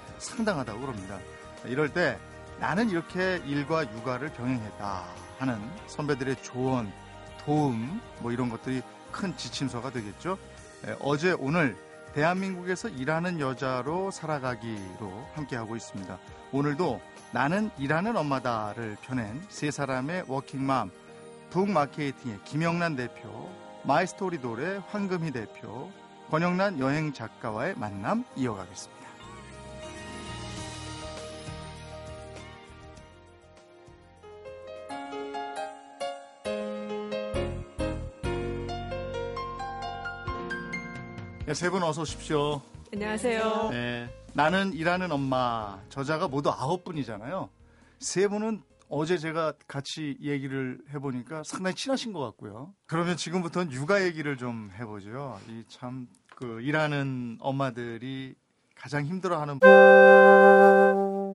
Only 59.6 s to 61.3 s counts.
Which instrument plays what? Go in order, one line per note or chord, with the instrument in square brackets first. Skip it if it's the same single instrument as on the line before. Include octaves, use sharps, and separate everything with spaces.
[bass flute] G3 [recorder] C5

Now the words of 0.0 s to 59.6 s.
상당하다고 그럽니다. 이럴 때 나는 이렇게 일과 육아를 병행했다 하는 선배들의 조언, 도움 뭐 이런 것들이 큰 지침서가 되겠죠. 어제 오늘 대한민국에서 일하는 여자로 살아가기로 함께하고 있습니다. 오늘도 나는 일하는 엄마다를 펴낸 세 사람의 워킹맘 북마케팅의 김영란 대표, 마이스토리 돌의 황금희 대표, 권영란 여행 작가와의 만남 이어가겠습니다. 네, 세분 어서 오십시오. 안녕하세요. 네, 나는 일하는 엄마 저자가 모두 아홉 분이잖아요. 세 분은 어제 제가 같이 얘기를 해보니까 상당히 친하신 것 같고요. 그러면 지금부터는 육아 얘기를 좀 해보죠. 이참그 일하는 엄마들이 가장 힘들어하는